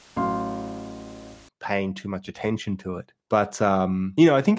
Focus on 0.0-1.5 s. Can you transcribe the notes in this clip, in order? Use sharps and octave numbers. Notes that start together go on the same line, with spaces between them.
A1 F#3 F5 C6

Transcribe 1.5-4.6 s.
paying too much attention to it. But um, you know, I think